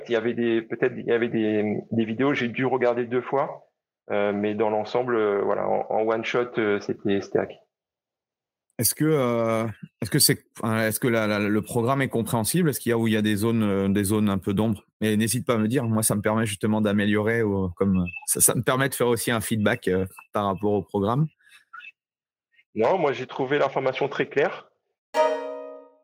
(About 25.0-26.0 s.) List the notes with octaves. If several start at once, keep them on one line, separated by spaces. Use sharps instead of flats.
C#4 A#4 B4 D#5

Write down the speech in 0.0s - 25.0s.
Il y avait des peut-être il y avait des, des vidéos, j'ai dû regarder deux fois, euh, mais dans l'ensemble, euh, voilà, en, en, one shot, euh, c'était c'était acquis. Est-ce que euh, est-ce que c'est est-ce que la, le programme est compréhensible? Est-ce qu'il y a où il y a des zones euh, des zones un peu d'ombre? Mais n'hésite pas à me dire. Moi, ça me permet justement d'améliorer ou comme ça, ça, me permet de faire aussi un feedback euh, par rapport au programme. Non, moi j'ai trouvé l'information très claire.